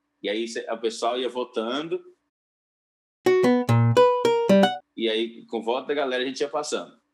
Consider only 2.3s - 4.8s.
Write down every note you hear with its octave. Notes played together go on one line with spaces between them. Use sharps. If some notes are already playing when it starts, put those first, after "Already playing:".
F#4
B3
A#2
B4
A#4
G3
F#5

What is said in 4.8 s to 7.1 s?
e aí, com voto da galera, a gente ia passando.